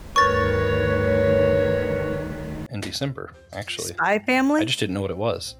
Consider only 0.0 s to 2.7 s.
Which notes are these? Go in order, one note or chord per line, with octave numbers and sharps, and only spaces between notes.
D2 G2 D#3 A#4 B4 C#5 C#6 A6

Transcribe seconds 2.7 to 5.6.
in December, actually. Spy Family. I just didn't know what it was.